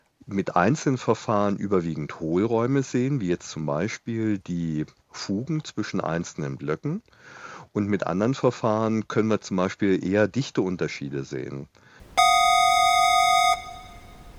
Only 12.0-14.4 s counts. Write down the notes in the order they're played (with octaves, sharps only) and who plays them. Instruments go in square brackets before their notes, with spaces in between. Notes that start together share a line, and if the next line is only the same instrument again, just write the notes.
[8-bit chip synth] F5 F#5 D#6